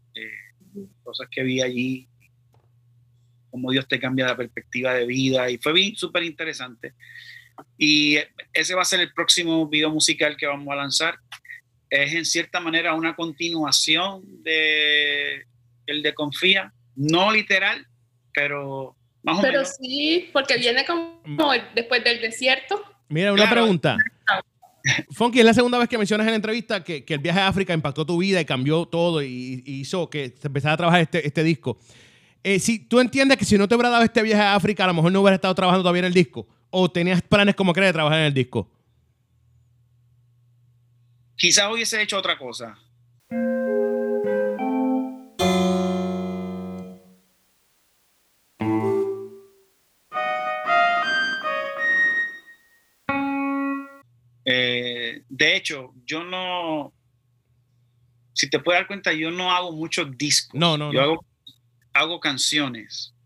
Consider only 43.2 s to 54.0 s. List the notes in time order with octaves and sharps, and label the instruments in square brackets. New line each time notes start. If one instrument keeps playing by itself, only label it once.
[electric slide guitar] A#3 [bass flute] C5
[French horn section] G#4
[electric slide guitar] G#3 B4 [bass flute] C5
[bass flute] A3 [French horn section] C4 [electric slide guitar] G5
[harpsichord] F#2 F4
[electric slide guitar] A2 [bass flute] E4
[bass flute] G4
[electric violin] D#5 F#5
D#5 F5
G6
C#5 D#5
A#6
[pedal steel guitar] C#4